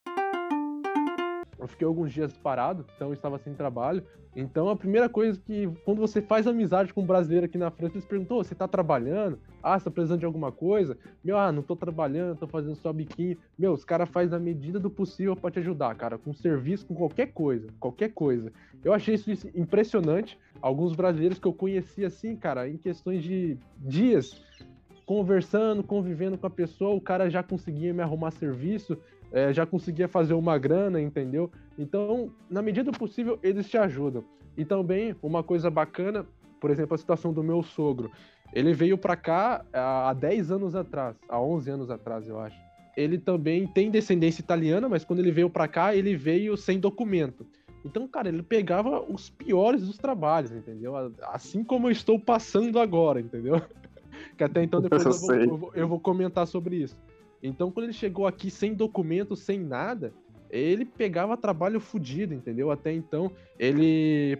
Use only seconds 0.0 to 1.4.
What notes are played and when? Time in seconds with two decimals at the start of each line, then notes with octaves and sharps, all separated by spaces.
0.06 F4
0.17 G4
0.33 F4
0.50 D4
0.84 G4
0.95 D4
1.07 F4
1.18 F4